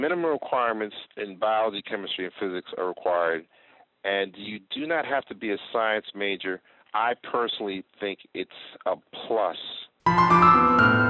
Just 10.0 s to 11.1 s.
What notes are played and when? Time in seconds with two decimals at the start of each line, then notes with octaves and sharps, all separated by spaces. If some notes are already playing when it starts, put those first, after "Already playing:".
10.06 F3 B5
10.18 C6
10.30 F3 D6
10.42 E6
10.54 B3
10.78 A2 F6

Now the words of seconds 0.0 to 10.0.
minimum requirements in biology, chemistry, and physics are required and you do not have to be a science major. I personally think it's a plus